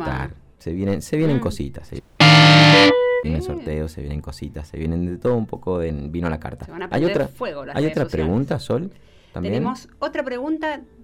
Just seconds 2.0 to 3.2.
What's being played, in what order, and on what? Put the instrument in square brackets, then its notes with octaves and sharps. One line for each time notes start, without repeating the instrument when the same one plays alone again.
[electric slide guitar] D#3 [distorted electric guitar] D4 F5
[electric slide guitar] B4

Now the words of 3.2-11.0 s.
vienen sorteos, se vienen cositas, se vienen de todo un poco en vino a la carta. Se van a ¿Hay otra, fuego las ¿hay otra sociales. pregunta, Sol? ¿También? Tenemos otra pregunta